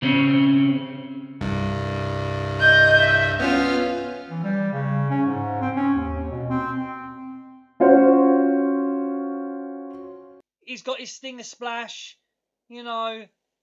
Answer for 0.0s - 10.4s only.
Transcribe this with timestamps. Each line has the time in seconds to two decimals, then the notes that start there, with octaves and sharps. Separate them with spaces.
0.02 C#3 C4 C#4
1.41 C2 G2
2.60 D#5 G6
2.98 E5
3.40 B3 C#4 F4 F6
4.30 E3
4.43 G3
4.72 C#3
5.10 C#4
5.26 G#2
5.61 C4
5.76 C#4
5.94 D#2
6.31 B2
6.49 C4
7.80 C#4 F4 F#4 C5 C#5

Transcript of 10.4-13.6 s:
he's got his stinger splash you know.